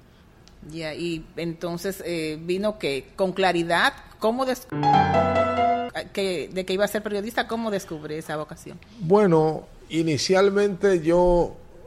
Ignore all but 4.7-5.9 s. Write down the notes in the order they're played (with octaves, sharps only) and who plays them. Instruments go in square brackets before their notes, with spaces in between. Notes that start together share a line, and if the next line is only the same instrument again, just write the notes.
[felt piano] D3
G#5
F#2 G5
B3 E5
B3 E5
B3 F5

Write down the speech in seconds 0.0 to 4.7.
Ya, y entonces eh, vino que con claridad, ¿cómo